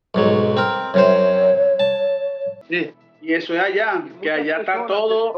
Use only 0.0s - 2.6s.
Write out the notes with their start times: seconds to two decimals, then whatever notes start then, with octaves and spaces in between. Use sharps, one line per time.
0.15 B1 G#2 F#3
0.57 C4 A#4
0.94 F#2 C3 C5 C#5
1.80 A5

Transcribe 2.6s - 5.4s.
Sí, y eso es allá, que allá está todo.